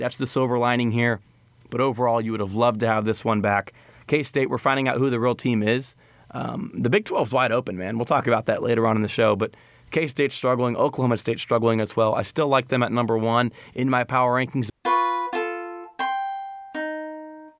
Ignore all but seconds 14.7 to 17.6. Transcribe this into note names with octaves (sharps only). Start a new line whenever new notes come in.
F4 B4 C#6
F4 A4
G5 C6
D#4